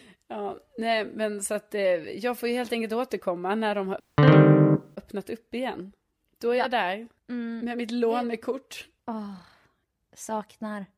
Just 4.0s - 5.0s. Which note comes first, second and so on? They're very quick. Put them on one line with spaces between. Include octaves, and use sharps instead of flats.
D3 C4 D#3 G3